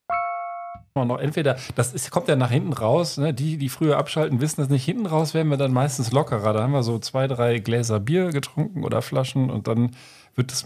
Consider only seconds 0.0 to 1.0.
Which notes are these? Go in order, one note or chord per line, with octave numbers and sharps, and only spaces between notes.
F5 C#6 E6 C#7